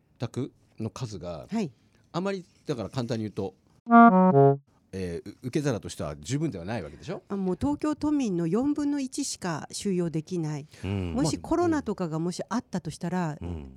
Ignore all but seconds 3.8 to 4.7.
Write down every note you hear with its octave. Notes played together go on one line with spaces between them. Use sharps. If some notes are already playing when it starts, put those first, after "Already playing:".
A#3
F#3
C#3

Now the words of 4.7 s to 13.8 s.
えーう受け皿としては十分ではないわけでしょ？あもう東京都民の4分の1しか収容できない、うん。もしコロナとかがもしあったとしたら、うん。